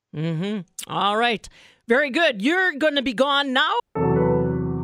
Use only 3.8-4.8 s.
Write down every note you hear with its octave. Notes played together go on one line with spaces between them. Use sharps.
E2 C3 F#3 A4
B4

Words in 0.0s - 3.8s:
Mm-hmm. All right. Very good. You're going to be gone now.